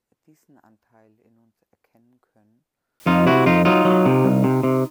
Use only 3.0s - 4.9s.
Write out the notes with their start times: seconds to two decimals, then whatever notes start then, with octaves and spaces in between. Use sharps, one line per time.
3.06 F2 D#4 F4
3.26 C3 E4 F#4
3.46 F2 D#4 F4
3.65 F#3 D#4 F4
3.85 F#3
4.06 C3
4.25 C2
4.44 C3
4.63 C3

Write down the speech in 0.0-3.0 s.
diesen Anteil in uns erkennen können